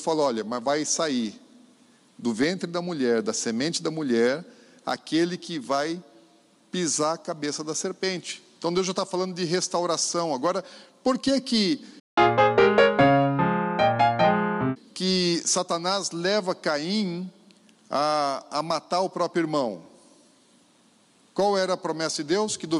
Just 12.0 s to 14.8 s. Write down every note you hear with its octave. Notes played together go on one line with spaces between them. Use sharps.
A#2 F4 G#4
G#4 C5
G#3 G4 A#4
A#4 C#5
C#3 C#5 F5
F3 G#3
A#2 D#5 G5
F5 G#5
F3 G#3 D#5 G5
C3